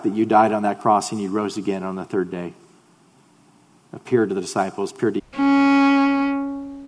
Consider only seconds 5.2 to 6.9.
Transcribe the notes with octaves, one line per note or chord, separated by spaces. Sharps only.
C#4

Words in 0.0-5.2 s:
that you died on that cross and you rose again on the third day. Appeared to the disciples, appeared to